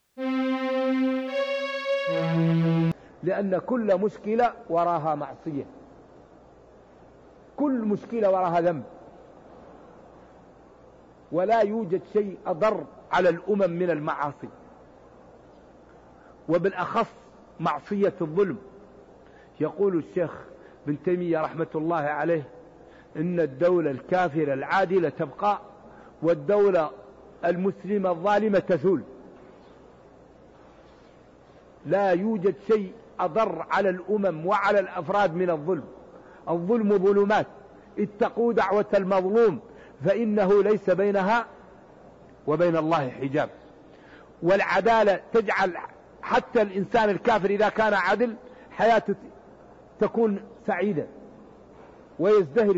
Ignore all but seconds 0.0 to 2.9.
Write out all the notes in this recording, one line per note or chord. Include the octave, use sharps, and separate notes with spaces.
C4
C#5
E3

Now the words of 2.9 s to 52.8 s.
لأن كل مشكلة وراها معصية. كل مشكلة وراها ذنب. ولا يوجد شيء أضر على الأمم من المعاصي. وبالأخص معصية الظلم. يقول الشيخ بن تيمية رحمة الله عليه إن الدولة الكافرة العادلة تبقى والدولة المسلمة الظالمة تزول لا يوجد شيء أضر على الأمم وعلى الأفراد من الظلم. الظلم ظلمات. اتقوا دعوة المظلوم فإنه ليس بينها وبين الله حجاب. والعدالة تجعل حتى الإنسان الكافر إذا كان عدل حياته تكون سعيدة ويزدهر